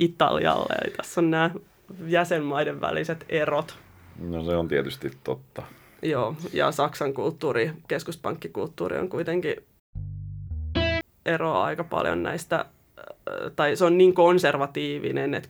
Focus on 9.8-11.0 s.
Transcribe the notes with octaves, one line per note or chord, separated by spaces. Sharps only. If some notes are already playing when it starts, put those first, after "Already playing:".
G1
D#2
E2 A2 G#3 E4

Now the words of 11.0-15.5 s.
eroa aika paljon näistä, tai se on niin konservatiivinen, että